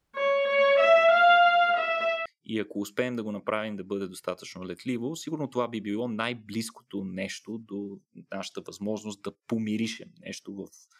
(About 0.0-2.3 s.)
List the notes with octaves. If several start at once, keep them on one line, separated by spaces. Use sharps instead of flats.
C#5
C#5
E5
F5
E5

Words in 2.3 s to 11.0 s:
и ако успеем да го направим да бъде достатъчно летливо, сигурно това би било най-близкото нещо до нашата възможност да помиришем нещо в,